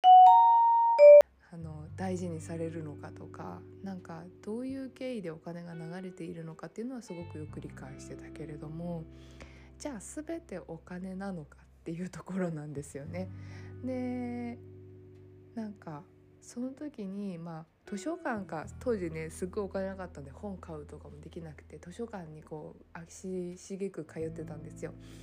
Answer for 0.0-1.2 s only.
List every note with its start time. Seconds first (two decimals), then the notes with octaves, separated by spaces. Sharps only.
0.04 F#5
0.26 A#5
0.99 D5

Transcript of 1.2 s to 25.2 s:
あの大事にされるのかとかなんかどういう経緯でお金が流れているのかっていうのはすごくよく理解してたけれどもじゃあ全てお金なのかっていうところなんですよね。でなんかその時にまあ図書館か当時ねすっごいお金なかったんで本買うとかもできなくて図書館にこう足しげく通ってたんですよ。